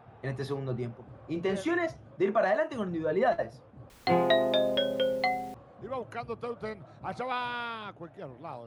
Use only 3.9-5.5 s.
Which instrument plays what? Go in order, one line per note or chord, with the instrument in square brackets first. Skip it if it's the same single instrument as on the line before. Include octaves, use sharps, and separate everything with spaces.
[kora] C3 F3 G#3 [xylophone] F#5
[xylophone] E5
D#5
C#5
C5
F#5